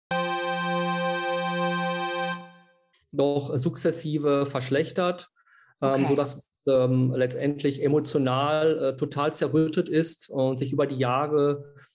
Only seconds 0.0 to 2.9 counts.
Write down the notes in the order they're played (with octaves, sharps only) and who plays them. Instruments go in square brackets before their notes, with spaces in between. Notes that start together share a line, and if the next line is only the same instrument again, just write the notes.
[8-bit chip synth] F3 C5 G5